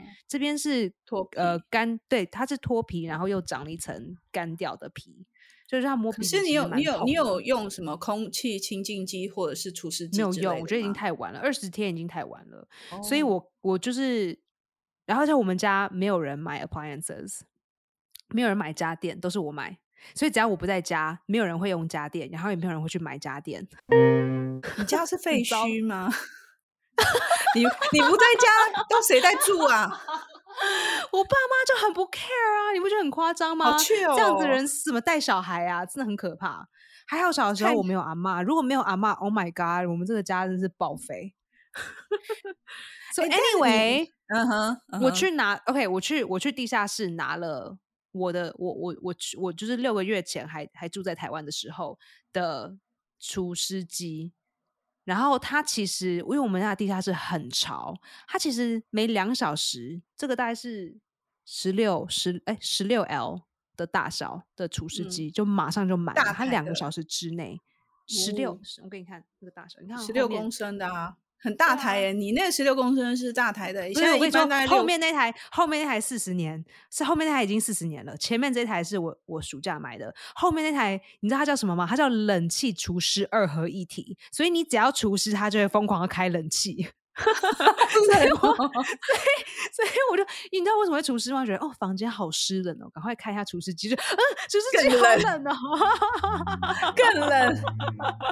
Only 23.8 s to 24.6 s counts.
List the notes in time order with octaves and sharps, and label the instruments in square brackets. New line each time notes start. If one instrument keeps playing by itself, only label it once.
[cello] C3 [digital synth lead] A#4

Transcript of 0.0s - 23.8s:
这边是脱呃干，对，它是脱皮，然后又长了一层干掉的皮。就是它摸可是你有你有你有用什么空气清净机或者是除湿机？没有用，我觉得已经太晚了，二十天已经太晚了。所以我我就是，然后在我们家没有人买 appliances，没有人买家电，都是我买。所以只要我不在家，没有人会用家电，然后也没有人会去买家电。